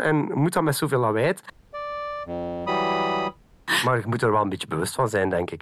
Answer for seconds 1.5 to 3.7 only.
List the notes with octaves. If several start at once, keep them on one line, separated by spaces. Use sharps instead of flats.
D5
F2
E3 F#3 G3 B5 D#6